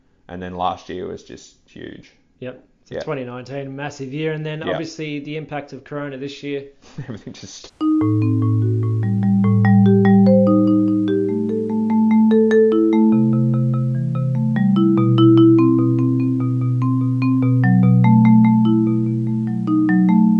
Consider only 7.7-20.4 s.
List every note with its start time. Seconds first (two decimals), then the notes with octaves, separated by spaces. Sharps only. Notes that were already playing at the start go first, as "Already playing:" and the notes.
7.81 D#4
8.01 A2
8.22 C4
8.42 A2
8.62 F#4
8.83 A2
9.03 G3
9.23 G3
9.44 A2
9.65 G3
9.86 G4
10.05 G3
10.26 C5
10.47 D#4
10.67 D#4
10.88 D#4
11.08 G4
11.29 A3
11.49 A4
11.69 A3
11.90 A3
12.11 A3
12.31 A4
12.51 A4
12.72 E4
12.93 A3
13.12 C3
13.33 C3
13.53 C3
13.74 C3
13.95 E3
14.15 C3
14.35 A3
14.56 G3
14.76 E4
14.98 B2
15.18 E4
15.37 E4
15.59 C4
15.78 B2
15.99 C4
16.20 C4
16.40 B2
16.61 B2
16.82 C4
17.01 B2
17.22 C4
17.42 B2
17.64 F#3
17.83 B2
18.04 A3
18.25 A3
18.45 A3
18.65 E4
18.87 B2
19.07 B2
19.27 A3
19.47 F#3
19.67 D#4
19.89 F#3
20.09 A3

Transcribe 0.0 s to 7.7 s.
and then last year was just huge. Yep. So Yeah. 2019, massive year, and then Yeah. obviously the impact of Corona this year Everything just stopped.